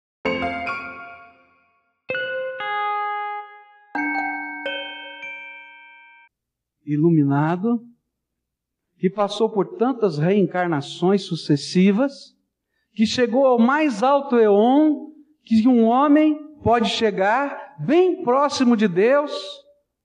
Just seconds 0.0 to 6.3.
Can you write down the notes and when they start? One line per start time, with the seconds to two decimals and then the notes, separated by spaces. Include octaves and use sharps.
0.25 F2 A3 C5 C#7 F7
0.42 F5
0.66 C#6 F6 D7 D#7
2.10 C5 F#6
2.60 G#4
3.95 D4 F#5 A#5 G6 C#7
4.15 F#5 G5
4.66 C#5 D#7 E7 G7
5.22 D7